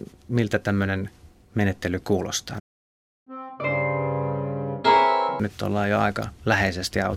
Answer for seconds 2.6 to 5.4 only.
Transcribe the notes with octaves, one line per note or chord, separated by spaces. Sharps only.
C4
G2 C#3 C5 D5
C4 E4 G#4 A#4 B4 C#5 E5